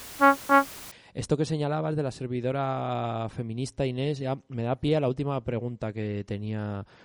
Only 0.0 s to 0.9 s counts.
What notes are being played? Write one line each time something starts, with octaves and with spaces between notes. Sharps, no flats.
C#4
C#4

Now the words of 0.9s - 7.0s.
Esto que señalabas de la servidora feminista Inés me da pie a la última pregunta que tenía